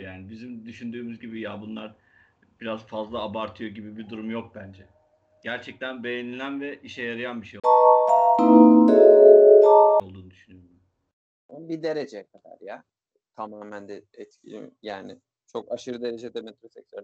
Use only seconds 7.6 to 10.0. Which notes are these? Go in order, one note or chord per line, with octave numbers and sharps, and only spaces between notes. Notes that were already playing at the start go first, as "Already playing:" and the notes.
B4 D#5 A5 A#5 C#6
E5 F5 A#5
A#3 C4 D#4 E4 B4 A#5
F#4 G#4 A4 C#5 D#5 E5
D#5 A5 A#5 D6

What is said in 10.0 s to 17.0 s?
olduğunu düşünüyorum. ben. bir derece kadar ya. Tamamen de etkili yani çok aşırı derecede metroseksüel